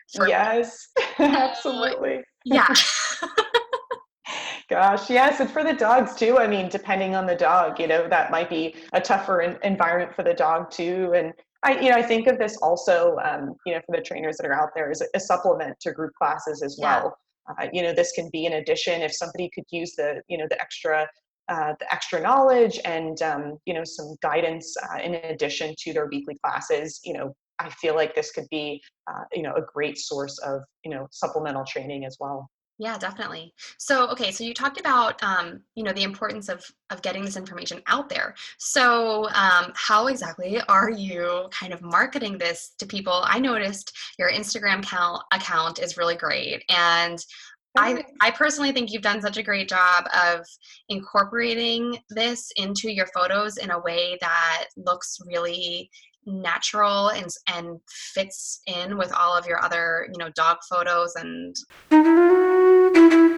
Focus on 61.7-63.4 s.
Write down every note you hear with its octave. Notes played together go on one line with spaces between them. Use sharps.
D#4
E4
F4
F#4
E4
E4